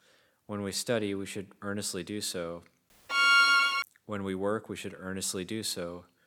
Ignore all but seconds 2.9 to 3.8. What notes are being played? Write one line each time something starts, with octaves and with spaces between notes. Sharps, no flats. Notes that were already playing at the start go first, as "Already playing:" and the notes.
C#6 F6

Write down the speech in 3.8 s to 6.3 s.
When we work, we should earnestly do so.